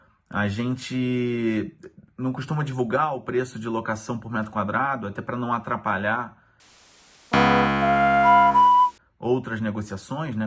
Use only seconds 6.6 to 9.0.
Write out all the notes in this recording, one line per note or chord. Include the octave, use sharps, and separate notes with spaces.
C#2 B3
F5
B5
B5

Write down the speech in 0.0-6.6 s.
A gente não costuma divulgar o preço de locação por metro quadrado, até para não atrapalhar